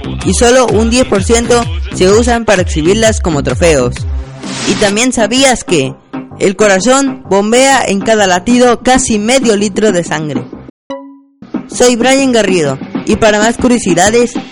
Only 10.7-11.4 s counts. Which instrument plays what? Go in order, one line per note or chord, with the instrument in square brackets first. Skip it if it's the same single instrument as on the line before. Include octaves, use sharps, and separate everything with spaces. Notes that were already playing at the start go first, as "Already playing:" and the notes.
[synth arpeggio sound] C#4 B5